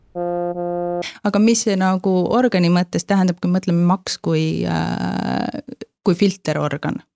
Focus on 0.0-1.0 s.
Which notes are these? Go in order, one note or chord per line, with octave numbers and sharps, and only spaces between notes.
F3
F3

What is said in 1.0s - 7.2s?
aga mis see nagu organi mõttes tähendab, kui mõtleme maks kui, äh, kui filterorgan,